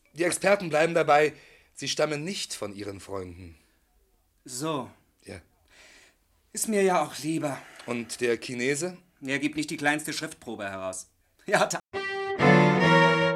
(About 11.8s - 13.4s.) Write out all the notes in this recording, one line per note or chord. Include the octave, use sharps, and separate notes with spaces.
G4
D3 F#3 B3 F4 A4
E3 A#4 C#5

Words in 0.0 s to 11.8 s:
Die Experten bleiben dabei, sie stammen nicht von ihren Freunden. So. Ja. Ist mir ja auch lieber. Und der Chinese? Er gibt nicht die kleinste Schriftprobe heraus. Er hatte